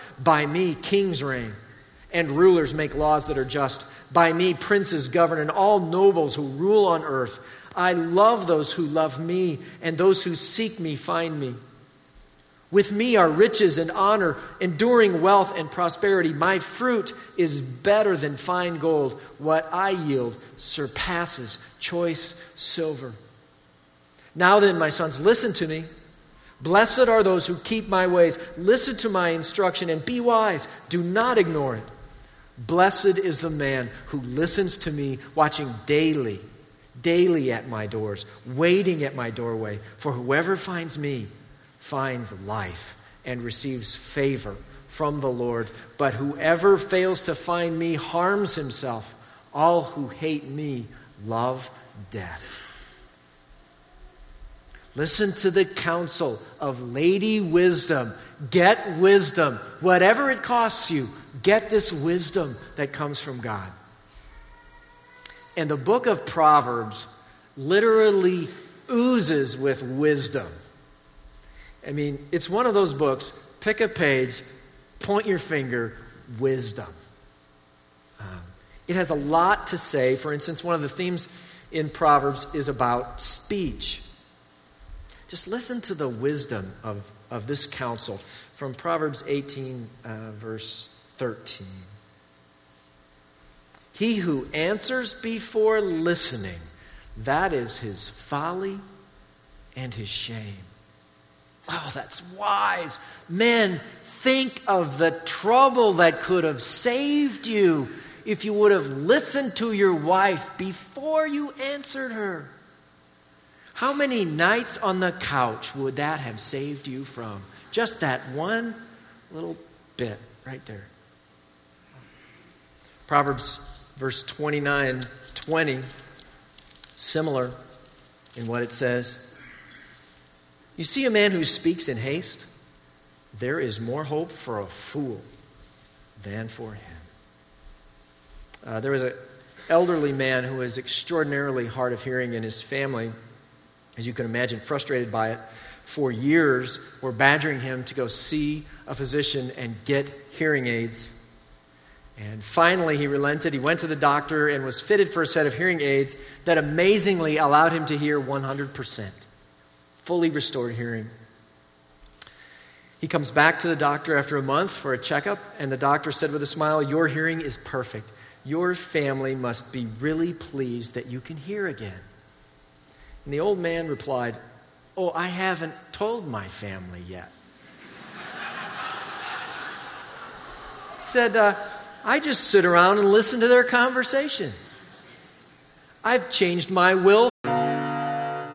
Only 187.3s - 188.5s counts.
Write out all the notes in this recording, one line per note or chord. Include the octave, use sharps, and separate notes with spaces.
B2 D3 F5 A#5